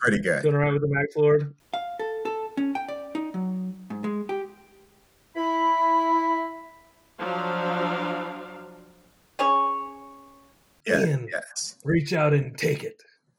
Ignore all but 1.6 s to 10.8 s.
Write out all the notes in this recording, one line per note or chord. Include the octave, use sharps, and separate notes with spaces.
F5
A4
A4
C#4
G5
D5
D#4
F#3
G#2
G#3
G4
E4 B5
F3 F#3 D4 F5
C#4 G#4 C#5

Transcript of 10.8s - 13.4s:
Yeah, Ian, yes. reach out and take it.